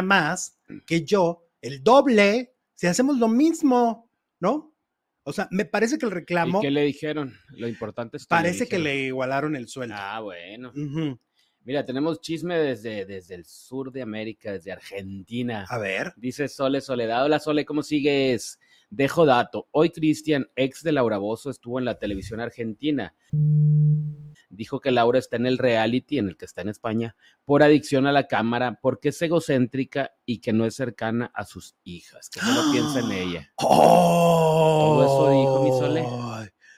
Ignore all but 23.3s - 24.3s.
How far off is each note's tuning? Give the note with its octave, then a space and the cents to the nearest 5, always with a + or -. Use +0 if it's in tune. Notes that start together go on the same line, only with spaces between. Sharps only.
D3 +40